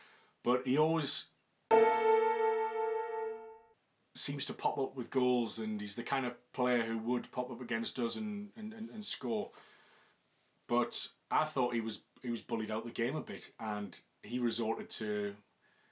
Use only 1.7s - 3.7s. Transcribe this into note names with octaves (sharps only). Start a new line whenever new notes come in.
A#3 A4